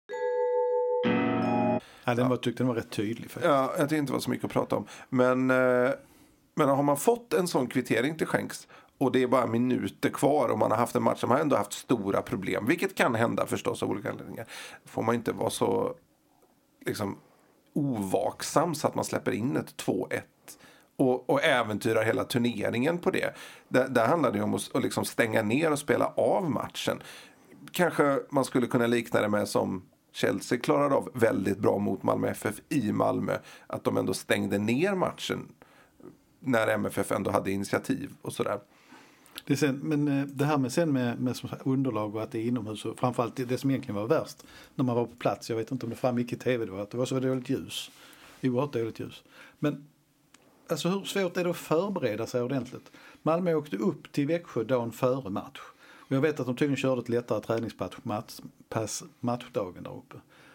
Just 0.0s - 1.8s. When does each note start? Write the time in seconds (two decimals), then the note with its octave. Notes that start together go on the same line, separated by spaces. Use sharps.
0.09 G#4 B4 A5
1.05 F#2 A#2
1.42 D#5 G#5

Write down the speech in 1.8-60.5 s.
Ja, den var, tyckte den var rätt tydlig. Faktiskt. Ja, jag tyckte inte det var så mycket att prata om. Men, eh, men har man fått en sån kvittering till skänks och det är bara minuter kvar och man har haft en match som har ändå haft stora problem, vilket kan hända förstås av olika anledningar. får man inte vara så liksom, ovaksam så att man släpper in ett 2-1 och, och äventyrar hela turneringen på det. Där, där handlar det om att, att liksom stänga ner och spela av matchen. Kanske man skulle kunna likna det med som Chelsea klarade av väldigt bra mot Malmö FF i Malmö. Att de ändå stängde ner matchen när MFF ändå hade initiativ och sådär. Det sen, men eh, det här med, sen med, med underlag och att det är inomhus och framförallt det, det som egentligen var värst när man var på plats, jag vet inte om det framgick i tv då, att det var så dåligt ljus. Oerhört dåligt ljus. Men alltså hur svårt är det att förbereda sig ordentligt? Malmö åkte upp till Växjö dagen före match. Och jag vet att de tydligen körde ett lättare träningspass match, matchdagen där uppe.